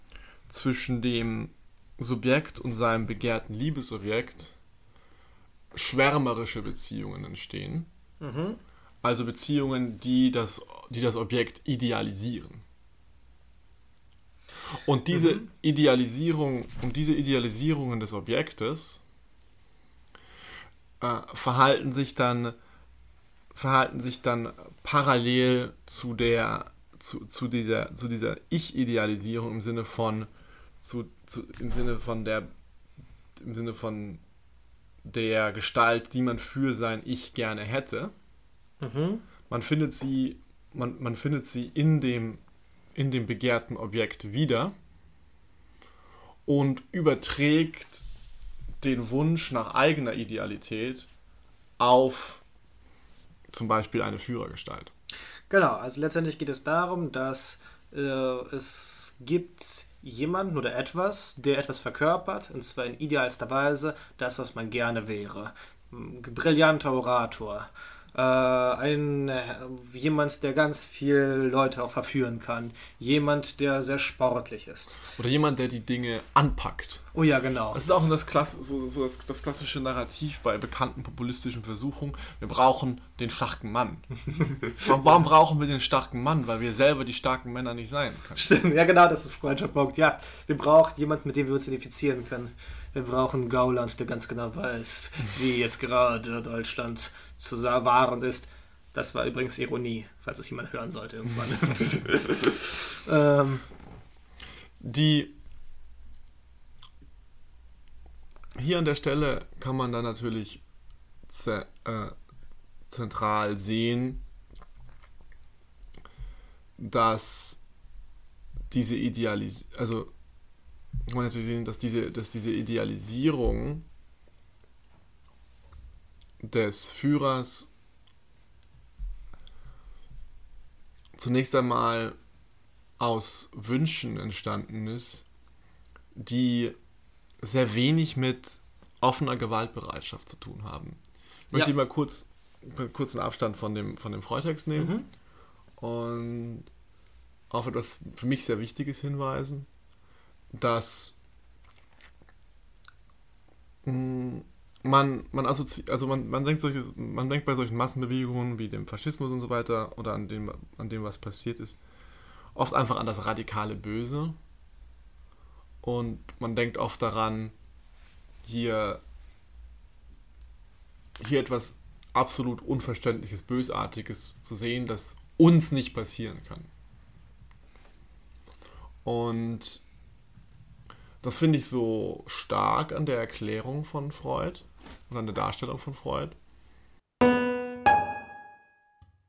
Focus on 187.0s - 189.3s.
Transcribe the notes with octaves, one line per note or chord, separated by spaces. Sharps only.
B3
G#5